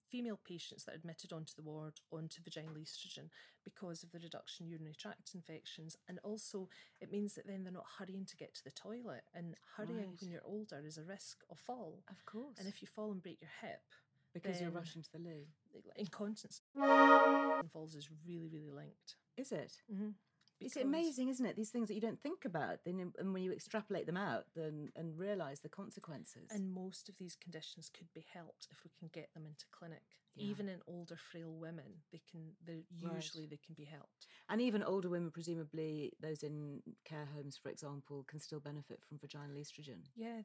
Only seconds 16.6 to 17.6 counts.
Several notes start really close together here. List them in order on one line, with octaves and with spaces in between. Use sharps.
C#4 D#5 A#4